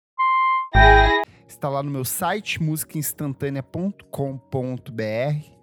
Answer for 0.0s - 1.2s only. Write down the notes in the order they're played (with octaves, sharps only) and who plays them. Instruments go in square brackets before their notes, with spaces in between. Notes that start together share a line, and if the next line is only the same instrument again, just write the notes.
[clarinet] C6
[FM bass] G#1 [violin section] E4 G#4 A#6 [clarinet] G5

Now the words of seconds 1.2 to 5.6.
está lá no meu site, musicainstantanea.com.br.